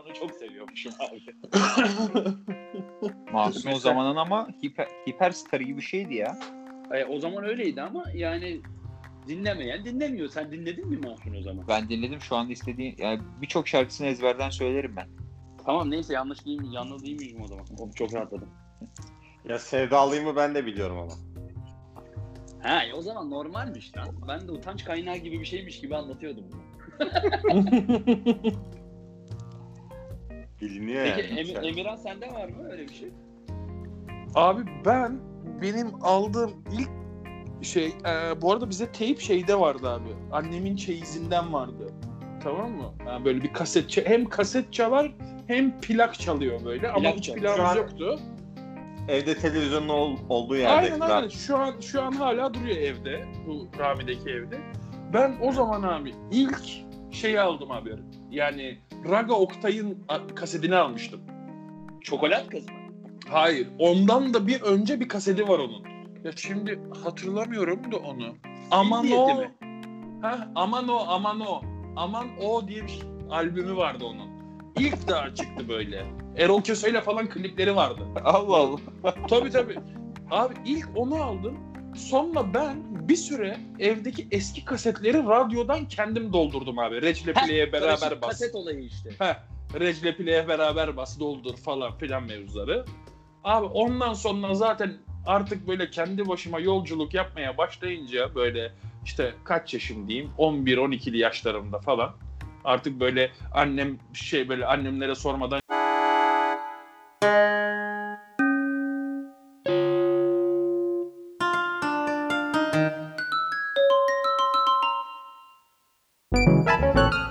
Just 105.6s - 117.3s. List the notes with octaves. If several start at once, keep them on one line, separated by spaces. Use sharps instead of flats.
D4 E4 G#4 F#5
G#3
C#4
F4 C#5
F4
F5
D4
D5
F5
D#4
D#3
F#6
E6
G#6
C#5
C6
A#6
E6
C6
E6
C6
A#5
G1 B3 D7
C#3 E3 F#3 G#3
A#4 E5 G#5 A5 B5
D2 C#4
A1 A#2 C4 A4 C#5 F#6
D#6 F6